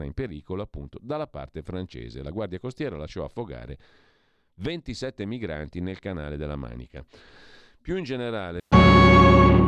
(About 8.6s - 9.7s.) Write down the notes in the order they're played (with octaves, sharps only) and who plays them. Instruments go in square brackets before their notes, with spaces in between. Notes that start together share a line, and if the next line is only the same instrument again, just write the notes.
[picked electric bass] C#2 G#2 F#3 [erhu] C#5